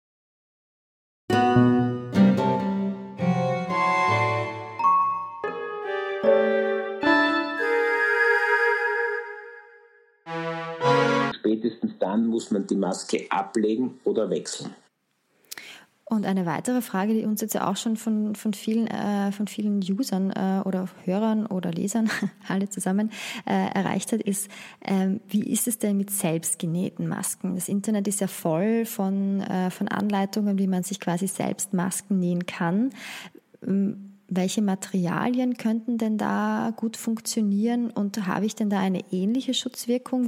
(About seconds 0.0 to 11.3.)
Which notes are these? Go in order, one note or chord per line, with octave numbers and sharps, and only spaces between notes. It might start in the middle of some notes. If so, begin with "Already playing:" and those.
B3 F#4
B2
C3 G3 A#3 B3 D4
C3 G4 A#4 C#5 A5
G3
C3 F3 F#3 F#4
E4 F#4 C#5 A5 C6
A2 D5
A#5 C#6
G#4 A#4 D#5
G4 D5
A3 G4 A4 C#5 D5
D4 E4 A5 E6
G#4 A#4 G6 G#6
E3
C#3 A#3 C#4 B4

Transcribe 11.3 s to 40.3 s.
spätestens dann muss man die Maske ablegen oder wechseln. Und eine weitere Frage, die uns jetzt ja auch schon von, von, vielen, äh, von vielen Usern äh, oder Hörern oder Lesern, alle zusammen, äh, erreicht hat, ist, ähm, wie ist es denn mit selbstgenähten Masken? Das Internet ist ja voll von, äh, von Anleitungen, wie man sich quasi selbst Masken nähen kann. Ähm, welche Materialien könnten denn da gut funktionieren und habe ich denn da eine ähnliche Schutzwirkung